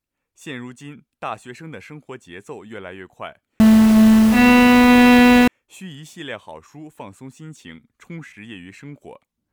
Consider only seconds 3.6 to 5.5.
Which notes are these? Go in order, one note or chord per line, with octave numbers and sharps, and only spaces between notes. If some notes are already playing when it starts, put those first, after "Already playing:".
Already playing: A3
A3
B3